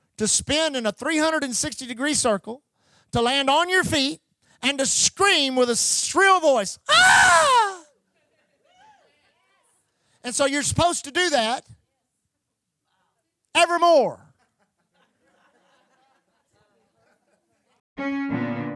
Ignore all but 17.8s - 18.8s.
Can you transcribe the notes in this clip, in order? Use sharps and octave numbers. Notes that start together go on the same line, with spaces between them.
C#4
A#2 D3 B3